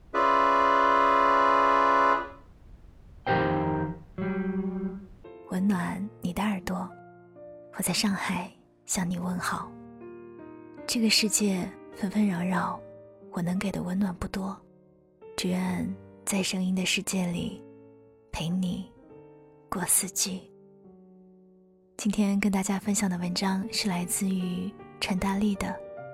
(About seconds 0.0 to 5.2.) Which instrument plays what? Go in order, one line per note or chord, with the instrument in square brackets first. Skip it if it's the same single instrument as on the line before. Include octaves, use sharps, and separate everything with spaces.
[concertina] C#4 F4 G#4 B4 D5 E5
[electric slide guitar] F2 D#3 G4 A#4 C5 G5
F#3 G3